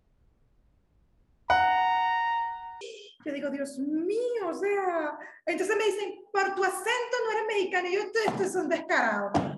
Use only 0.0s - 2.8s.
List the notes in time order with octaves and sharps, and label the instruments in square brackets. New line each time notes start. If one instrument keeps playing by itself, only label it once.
[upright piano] F#5 [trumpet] A#5